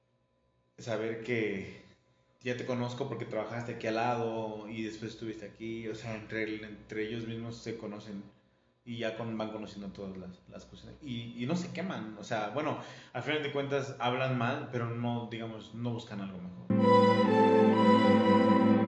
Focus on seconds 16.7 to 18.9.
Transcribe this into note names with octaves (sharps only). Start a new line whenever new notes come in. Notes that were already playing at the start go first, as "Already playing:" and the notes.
Already playing: A2 G3 C4
B4 B5
A4 A5
B4 B5
B4 B5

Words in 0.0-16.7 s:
saber que ya te conozco porque trabajaste aquí al lado y después estuviste aquí, o sea, entre, entre ellos mismos se conocen y ya van conociendo todas las, las cosas y, y no se queman, o sea, bueno, al final de cuentas hablan mal, pero no, digamos, no buscan algo mejor.